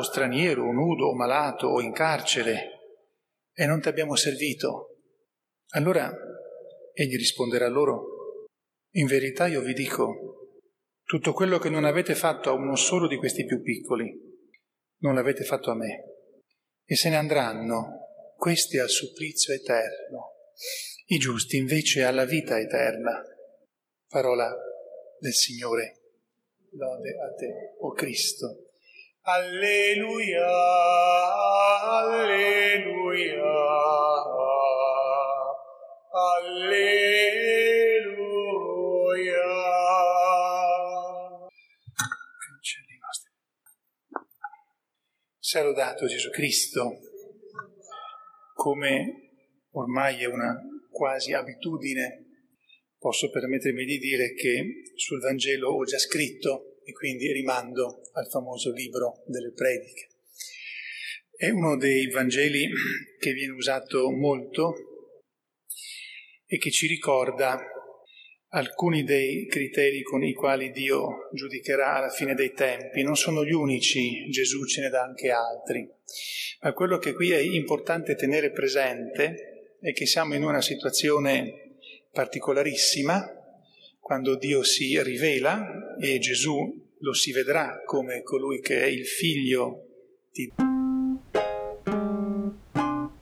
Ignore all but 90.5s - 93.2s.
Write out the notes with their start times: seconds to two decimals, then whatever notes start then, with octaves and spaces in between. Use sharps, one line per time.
90.60 C4
91.35 G#4 C5 D#5 F5 F#5 G#5
91.87 G3 G#3
92.75 C3 D4 G#5 C6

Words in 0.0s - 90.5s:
straniero o nudo o malato o in carcere e non ti abbiamo servito? Allora egli risponderà loro, in verità io vi dico, tutto quello che non avete fatto a uno solo di questi più piccoli, non l'avete fatto a me. E se ne andranno questi al supplizio eterno, i giusti invece alla vita eterna. Parola del Signore. Lode a te, o oh Cristo. Alleluia, alleluia, alleluia. Cancelli nostri. Sia Gesù Cristo, come ormai è una quasi abitudine posso permettermi di dire che sul Vangelo ho già scritto e quindi rimando al famoso libro delle prediche. È uno dei Vangeli che viene usato molto e che ci ricorda alcuni dei criteri con i quali Dio giudicherà alla fine dei tempi. Non sono gli unici, Gesù ce ne dà anche altri. Ma quello che qui è importante tenere presente è che siamo in una situazione particolarissima, quando Dio si rivela e Gesù lo si vedrà come colui che è il figlio di